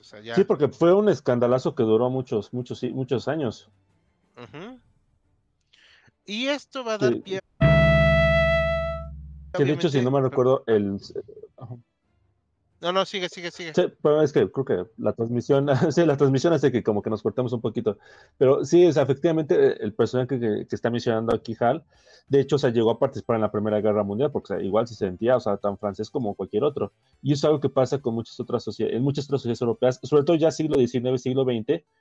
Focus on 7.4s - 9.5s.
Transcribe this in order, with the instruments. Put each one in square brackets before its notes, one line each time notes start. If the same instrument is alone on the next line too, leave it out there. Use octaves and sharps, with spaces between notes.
[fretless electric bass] C#2 D#3 [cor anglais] E5